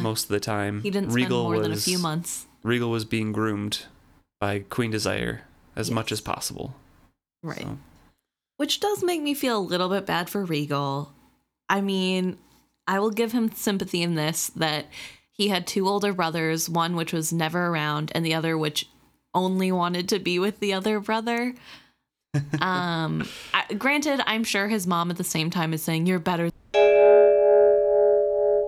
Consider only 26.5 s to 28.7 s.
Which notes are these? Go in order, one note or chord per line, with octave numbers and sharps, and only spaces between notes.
G#4 D5 E5 G#5